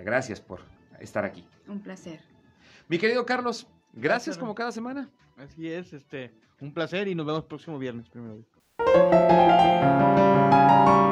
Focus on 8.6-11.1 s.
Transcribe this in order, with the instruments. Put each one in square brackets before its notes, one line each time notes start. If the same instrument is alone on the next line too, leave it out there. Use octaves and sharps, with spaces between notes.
[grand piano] A#4
C5
F3 C#5
F3 E5
F3 G#5
G5
F3 F5
G5
F3
C#3
G3
G3
C#3
C#3 G#5
G3 A#5
G3 C#6